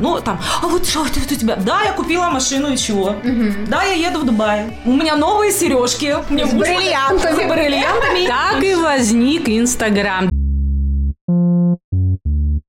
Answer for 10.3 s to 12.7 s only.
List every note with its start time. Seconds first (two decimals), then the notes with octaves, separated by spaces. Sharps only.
10.31 C#2
11.28 F3
11.92 F#2
12.25 D2